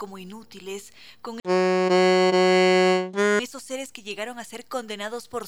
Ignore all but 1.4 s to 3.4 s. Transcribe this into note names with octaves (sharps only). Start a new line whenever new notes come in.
F#3
F#3
F#3
G#3